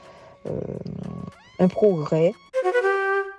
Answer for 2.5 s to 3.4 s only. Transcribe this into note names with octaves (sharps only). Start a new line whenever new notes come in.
C5
F#4
B4
G4